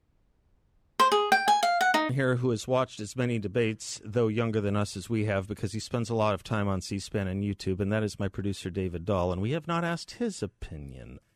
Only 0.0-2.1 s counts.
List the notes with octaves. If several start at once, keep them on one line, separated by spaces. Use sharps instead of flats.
C5
G#4
G5
G#5
F5
F#5
D#4